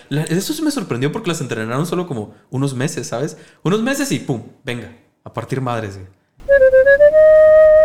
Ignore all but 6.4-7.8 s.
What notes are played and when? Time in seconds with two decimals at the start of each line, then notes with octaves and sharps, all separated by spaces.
6.49 C#5
6.60 C5
6.72 C5
6.85 C#5
6.99 D5
7.12 D#5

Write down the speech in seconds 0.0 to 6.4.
La- eso sí me sorprendió porque las entrenaron solo como unos meses, ¿sabes? Unos meses y pum, venga, a partir madres, güey.